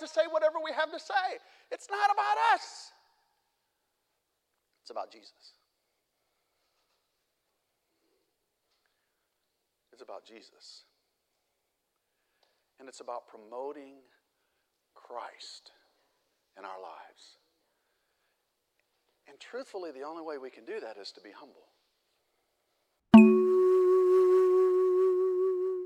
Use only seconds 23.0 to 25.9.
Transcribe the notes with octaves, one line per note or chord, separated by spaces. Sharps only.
A3 F#4 D#7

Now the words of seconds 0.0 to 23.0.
to say whatever we have to say? It's not about us. It's about Jesus. It's about Jesus. And it's about promoting Christ in our lives. And truthfully, the only way we can do that is to be humble.